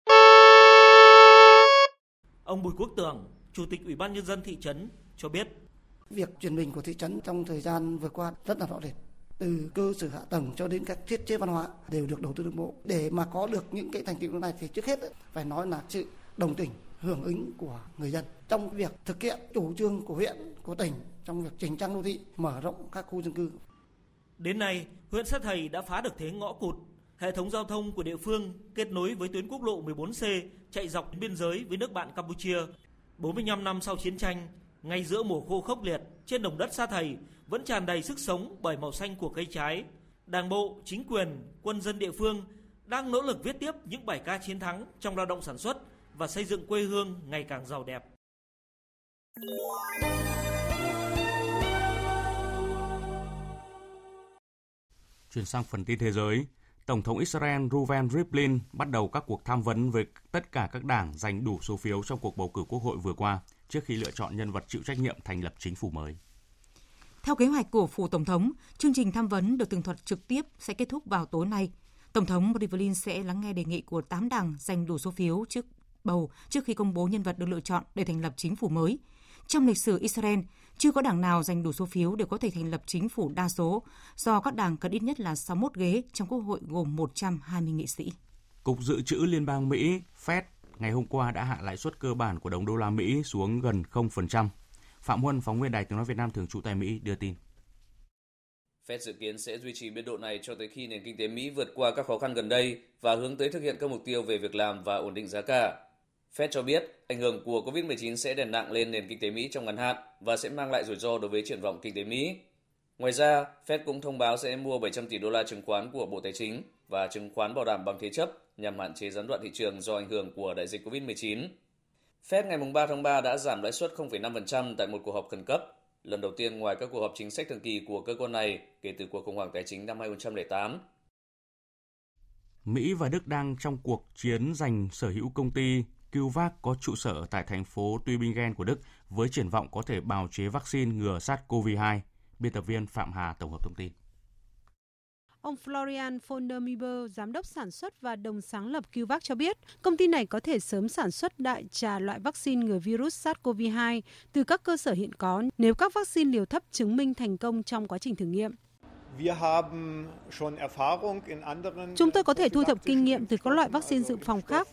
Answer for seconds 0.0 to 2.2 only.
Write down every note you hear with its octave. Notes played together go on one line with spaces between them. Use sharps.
A4 C#5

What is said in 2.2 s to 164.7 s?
Ông Bùi Quốc Tường, Chủ tịch Ủy ban nhân dân thị trấn cho biết. Việc chuyển mình của thị trấn trong thời gian vừa qua rất là rõ rệt. Từ cơ sở hạ tầng cho đến các thiết chế văn hóa đều được đầu tư đồng bộ. Để mà có được những cái thành tựu này thì trước hết phải nói là sự đồng tình hưởng ứng của người dân trong việc thực hiện chủ trương của huyện, của tỉnh trong việc chỉnh trang đô thị, mở rộng các khu dân cư. Đến nay, huyện Sa Thầy đã phá được thế ngõ cụt. Hệ thống giao thông của địa phương kết nối với tuyến quốc lộ 14C chạy dọc biên giới với nước bạn Campuchia. 45 năm sau chiến tranh, ngay giữa mùa khô khốc liệt, trên đồng đất Sa Thầy vẫn tràn đầy sức sống bởi màu xanh của cây trái. Đảng bộ, chính quyền, quân dân địa phương đang nỗ lực viết tiếp những bài ca chiến thắng trong lao động sản xuất và xây dựng quê hương ngày càng giàu đẹp. Chuyển sang phần tin thế giới, Tổng thống Israel Reuven Rivlin bắt đầu các cuộc tham vấn với tất cả các đảng giành đủ số phiếu trong cuộc bầu cử quốc hội vừa qua trước khi lựa chọn nhân vật chịu trách nhiệm thành lập chính phủ mới. Theo kế hoạch của phủ tổng thống, chương trình tham vấn được tường thuật trực tiếp sẽ kết thúc vào tối nay. Tổng thống Rivlin sẽ lắng nghe đề nghị của 8 đảng giành đủ số phiếu trước bầu trước khi công bố nhân vật được lựa chọn để thành lập chính phủ mới. Trong lịch sử Israel, chưa có đảng nào giành đủ số phiếu để có thể thành lập chính phủ đa số, do các đảng cần ít nhất là 61 ghế trong quốc hội gồm 120 nghị sĩ. Cục Dự trữ Liên bang Mỹ Fed ngày hôm qua đã hạ lãi suất cơ bản của đồng đô la Mỹ xuống gần 0%. Phạm Huân, phóng viên Đài tiếng nói Việt Nam thường trú tại Mỹ đưa tin. Fed dự kiến sẽ duy trì biên độ này cho tới khi nền kinh tế Mỹ vượt qua các khó khăn gần đây và hướng tới thực hiện các mục tiêu về việc làm và ổn định giá cả. Fed cho biết ảnh hưởng của COVID-19 sẽ đè nặng lên nền kinh tế Mỹ trong ngắn hạn và sẽ mang lại rủi ro đối với triển vọng kinh tế Mỹ. Ngoài ra, Fed cũng thông báo sẽ mua 700 tỷ đô la chứng khoán của Bộ Tài chính và chứng khoán bảo đảm bằng thế chấp nhằm hạn chế gián đoạn thị trường do ảnh hưởng của đại dịch COVID-19. Fed ngày 3 tháng 3 đã giảm lãi suất 0,5% tại một cuộc họp khẩn cấp, lần đầu tiên ngoài các cuộc họp chính sách thường kỳ của cơ quan này kể từ cuộc khủng hoảng tài chính năm 2008. Mỹ và Đức đang trong cuộc chiến giành sở hữu công ty CureVac có trụ sở tại thành phố Tübingen của Đức với triển vọng có thể bào chế vaccine ngừa SARS-CoV-2. Biên tập viên Phạm Hà tổng hợp thông tin. Ông Florian von der Mieber, giám đốc sản xuất và đồng sáng lập CureVac cho biết, công ty này có thể sớm sản xuất đại trà loại vaccine ngừa virus SARS-CoV-2 từ các cơ sở hiện có nếu các vaccine liều thấp chứng minh thành công trong quá trình thử nghiệm. Chúng tôi có thể thu thập kinh nghiệm từ các loại vaccine dự phòng khác